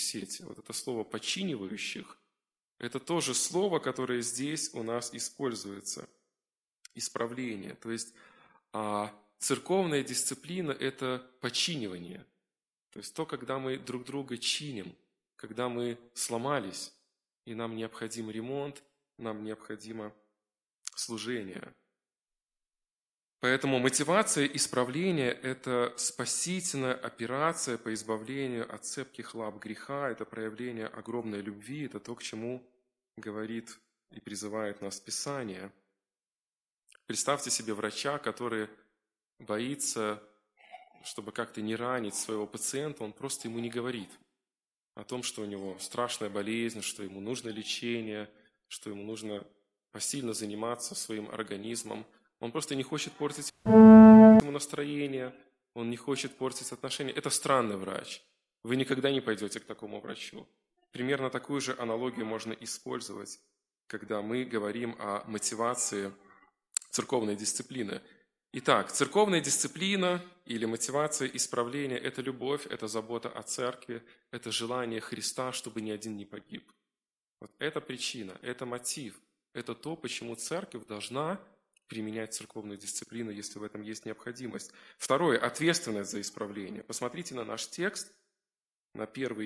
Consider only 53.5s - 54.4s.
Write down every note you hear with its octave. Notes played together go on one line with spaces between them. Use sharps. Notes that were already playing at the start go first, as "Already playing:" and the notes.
A3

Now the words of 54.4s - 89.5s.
ему настроение, он не хочет портить отношения. Это странный врач. Вы никогда не пойдете к такому врачу. Примерно такую же аналогию можно использовать, когда мы говорим о мотивации церковной дисциплины. Итак, церковная дисциплина или мотивация исправления– это любовь, это забота о церкви, это желание Христа, чтобы ни один не погиб. Вот это причина, это мотив, это то, почему церковь должна применять церковную дисциплину, если в этом есть необходимость. Второе– ответственность за исправление. Посмотрите на наш текст, на первый